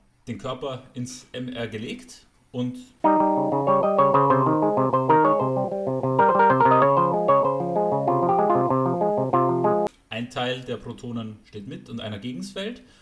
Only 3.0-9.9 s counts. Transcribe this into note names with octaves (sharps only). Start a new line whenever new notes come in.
G3 D#4
G3
C#3
C#3
G3 C#5
G3 D#5
C#3 C#5
C#3 C5
C3 C5
D#3
G#3
C3
C3 C5
D#3 A#4
G#3 C#5
C3 C5
G3
G3
C3
C3
G3 A#4
C5
G3 A#4
C3 C5
C3 A#4
D#5
C#3 C#5
F3 C5
G#3
C#3 C#5
C#3 C5
F3
G#3
C#3
C3 F4
F3
G4
G#3
F4
C3
C3
F3
G#3
C3
C3 F4
F3
G#3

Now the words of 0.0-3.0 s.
den Körper ins MR gelegt und